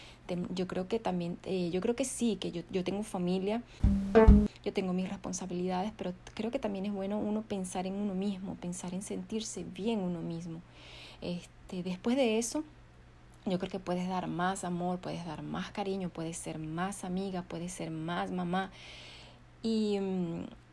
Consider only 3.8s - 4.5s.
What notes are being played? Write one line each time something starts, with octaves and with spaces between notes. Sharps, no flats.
G3
A3
G#3